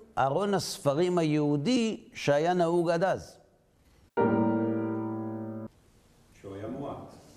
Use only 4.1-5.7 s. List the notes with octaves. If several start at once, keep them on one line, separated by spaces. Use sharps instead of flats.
A2 G3 A#3 G4 A#4